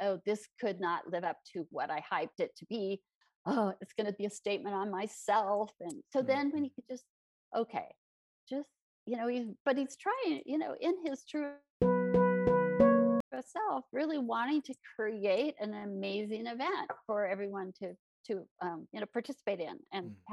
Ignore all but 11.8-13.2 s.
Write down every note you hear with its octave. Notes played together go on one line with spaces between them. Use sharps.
F#3 B4
F#3 B4
D#3 B4
A#3 C#5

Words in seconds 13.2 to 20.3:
self, really wanting to create an amazing event for everyone to, to, um, you know, participate in and mm-hmm.